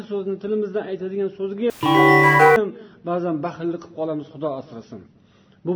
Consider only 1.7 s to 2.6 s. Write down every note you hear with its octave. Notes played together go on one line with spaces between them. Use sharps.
D3 E4 G5 B5 C#6
G4 C#5 F#5 B6
A#6 B6
D5 B5
A#4 F#5 G5 C6 F#6